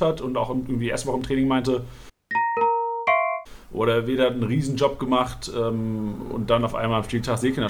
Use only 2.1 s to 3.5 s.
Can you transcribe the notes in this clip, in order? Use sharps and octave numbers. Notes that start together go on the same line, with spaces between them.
A#5 A#6
A#4 A#5
E5 F5 C6 C#6 C7 D7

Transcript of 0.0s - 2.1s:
hat und auch irgendwie erst Woche im Training meinte,